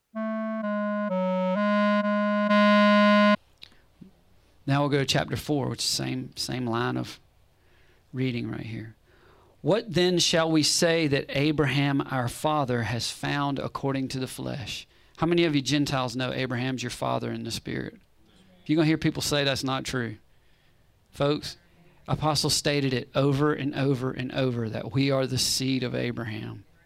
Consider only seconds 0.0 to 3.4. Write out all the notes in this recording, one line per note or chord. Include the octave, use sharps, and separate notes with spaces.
A3
G#3
F#3
G#3
G#3
G#3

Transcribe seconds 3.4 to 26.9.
Now we'll go to chapter 4, which is the same, same line of reading right here. What then shall we say that Abraham our father has found according to the flesh? How many of you Gentiles know Abraham's your father in the spirit? You're going to hear people say that's not true. Folks, Apostle stated it over and over and over that we are the seed of Abraham